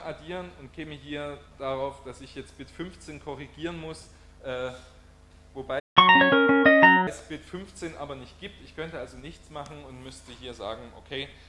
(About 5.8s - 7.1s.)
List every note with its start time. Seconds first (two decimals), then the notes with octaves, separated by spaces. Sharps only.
5.98 F#3 C#6
6.09 A#5
6.15 C#4
6.21 C#5
6.32 C#4 A#4
6.49 C#4
6.65 C#4 D#5
6.82 F#3 A#5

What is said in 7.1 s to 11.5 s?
es Bit 15 aber nicht gibt. Ich könnte also nichts machen und müsste hier sagen, okay,